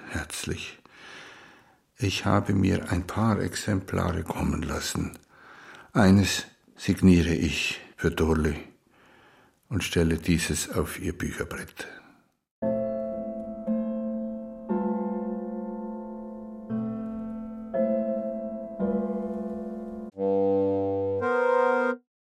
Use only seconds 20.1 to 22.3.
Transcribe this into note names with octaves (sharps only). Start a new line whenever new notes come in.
G2
B3 A#4 C5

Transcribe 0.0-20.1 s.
herzlich. Ich habe mir ein paar Exemplare kommen lassen. Eines signiere ich für Dorley und stelle dieses auf Ihr Bücherbrett.